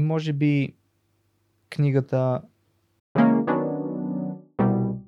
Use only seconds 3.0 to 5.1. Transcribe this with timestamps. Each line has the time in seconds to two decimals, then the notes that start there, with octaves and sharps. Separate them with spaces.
3.15 C#3 E3 G#3 A#3 C#4
3.47 D#3 F#3 B3 C#4 D4
4.59 C2 B2 G3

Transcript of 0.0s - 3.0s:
може би книгата